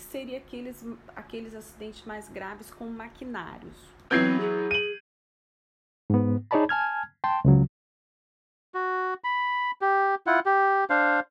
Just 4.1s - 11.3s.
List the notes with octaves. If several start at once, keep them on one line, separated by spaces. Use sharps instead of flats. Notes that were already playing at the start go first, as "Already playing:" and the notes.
E3 F#3 B3 C4 G6 G#6 C7
G#4
D#7 F#7
G#2 B3
D#4 G#4 C#5 D5 A5 B5
G#5 A5 F6 G#6
G5 A5 C6
C#2 C#3 F#3
F#4
B5
G4
E4 F4 F#5
G4
D4 C5 F5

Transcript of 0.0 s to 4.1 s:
seria aqueles, aqueles acidentes mais graves com maquinários.